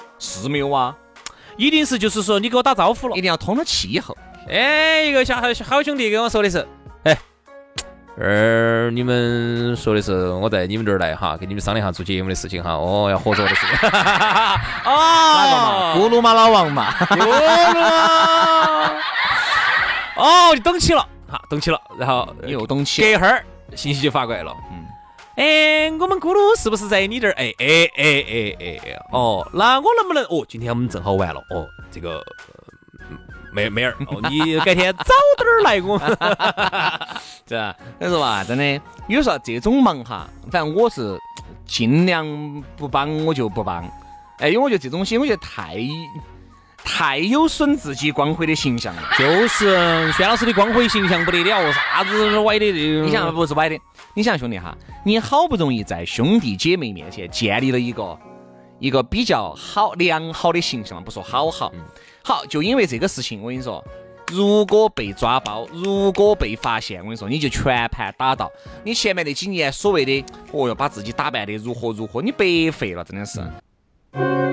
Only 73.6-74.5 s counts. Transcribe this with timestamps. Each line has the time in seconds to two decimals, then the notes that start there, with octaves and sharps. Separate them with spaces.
74.15 C#3 F#4 C5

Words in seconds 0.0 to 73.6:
是没有啊？一定是就是说你给我打招呼了，一定要通了气以后。哎，一个小好兄弟跟我说的是。哎，儿，你们说的是我在你们这儿来哈，跟你们商量下做节目的事情哈。哦，要合作的事情。哦， 咕噜嘛，老王嘛。咕噜嘛。哦，就懂起了，哈，懂起了。然后又懂起。隔一会儿信息就发过来了。嗯。哎，我们咕噜是不是在你这儿？哎哎哎哎哎。哦，那我能不能？哦，今天我们正好完了。哦，这个。妹妹儿，你改天早点儿来我们。这，所以说嘛，真的，有时候这种忙哈，反正我是尽量不帮我就不帮。哎，因为我觉得这东西，我觉得太太有损自己光辉的形象了。就是轩老师的光辉形象不得了，啥子歪的？你想不是歪的？你想兄弟哈，你好不容易在兄弟姐妹面前建立了一个一个比较好良好的形象，不说好好。好，就因为这个事情，我跟你说，如果被抓包，如果被发现，我跟你说，你就全盘打倒。你前面那几年所谓的，哦哟，把自己打扮的如何如何，你白费了，真的是，